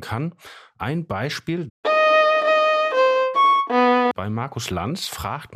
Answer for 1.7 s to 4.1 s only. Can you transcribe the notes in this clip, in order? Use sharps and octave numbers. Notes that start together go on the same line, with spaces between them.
D#5
D#5
C5
C#6
B3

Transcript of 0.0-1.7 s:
kann. Ein Beispiel